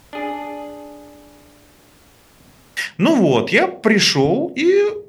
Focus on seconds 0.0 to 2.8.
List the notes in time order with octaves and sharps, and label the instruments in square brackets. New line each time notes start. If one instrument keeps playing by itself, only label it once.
[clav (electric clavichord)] D4 G#4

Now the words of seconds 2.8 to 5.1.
Ну вот, я пришел и